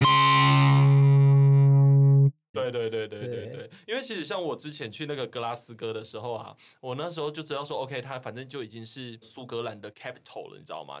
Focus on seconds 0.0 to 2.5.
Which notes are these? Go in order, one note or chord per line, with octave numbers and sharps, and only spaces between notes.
C#3 C6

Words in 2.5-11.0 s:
对对对对对对，对，因为其实像我之前去那个格拉斯哥的时候啊，我那时候就知道说，OK，它反正就已经是苏格兰的 capital 了，你知道吗？